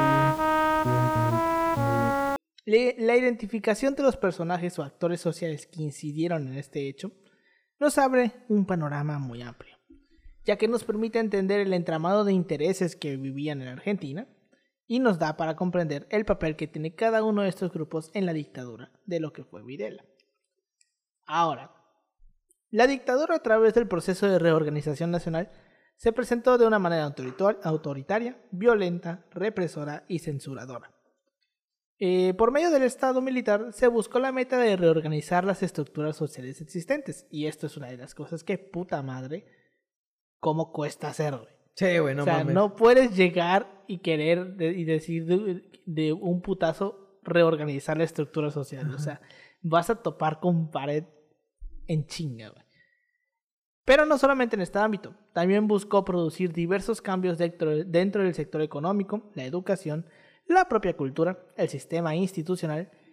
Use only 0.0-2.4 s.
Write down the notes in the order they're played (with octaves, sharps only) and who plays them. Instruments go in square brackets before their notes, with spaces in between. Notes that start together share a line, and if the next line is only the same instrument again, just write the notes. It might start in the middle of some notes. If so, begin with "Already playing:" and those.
Already playing: [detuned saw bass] C#3 [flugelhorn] D#4
[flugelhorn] D#4
[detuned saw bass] B2 [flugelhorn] D#4
[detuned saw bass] A#2
[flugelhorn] E4
[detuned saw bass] A#2 [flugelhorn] C#4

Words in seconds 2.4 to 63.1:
la identificación de los personajes o actores sociales que incidieron en este hecho nos abre un panorama muy amplio, ya que nos permite entender el entramado de intereses que vivían en Argentina y nos da para comprender el papel que tiene cada uno de estos grupos en la dictadura de lo que fue Videla. Ahora, la dictadura a través del proceso de reorganización nacional se presentó de una manera autoritar- autoritaria, violenta, represora y censuradora. Eh, por medio del Estado militar se buscó la meta de reorganizar las estructuras sociales existentes, y esto es una de las cosas que puta madre, cómo cuesta hacer, güey. Sí, güey, no o sea, mames. no puedes llegar y querer de- y decir de, de un putazo reorganizar la estructura social. O sea, vas a topar con pared en chinga, güey. Pero no solamente en este ámbito, también buscó producir diversos cambios dentro, del sector económico, la educación, la propia cultura, el sistema institucional